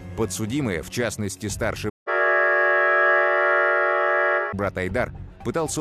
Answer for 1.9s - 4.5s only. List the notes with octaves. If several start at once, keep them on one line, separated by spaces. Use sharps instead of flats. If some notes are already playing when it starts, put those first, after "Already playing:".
F#4 G#4 A#4 D5 E5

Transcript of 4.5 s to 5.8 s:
брат Айдар, пытался